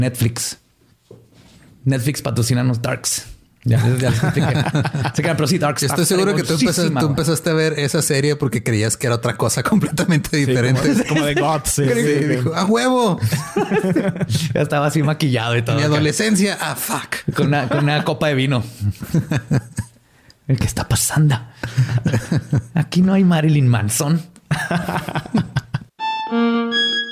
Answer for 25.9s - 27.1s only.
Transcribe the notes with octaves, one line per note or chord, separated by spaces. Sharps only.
A5
A#3
G#6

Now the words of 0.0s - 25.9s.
Netflix. Netflix patrocinanos Darks. Ya, ya les expliqué. Se quedan, pero sí, está Estoy seguro que tú empezaste, tú empezaste a ver esa serie porque creías que era otra cosa completamente diferente. Como, como de God. sí, Sí, sí. dijo, a huevo. Ya estaba así maquillado y todo. Mi adolescencia, ah, fuck. Con una, con una copa de vino. ¿Qué está pasando? Aquí no hay Marilyn Manson.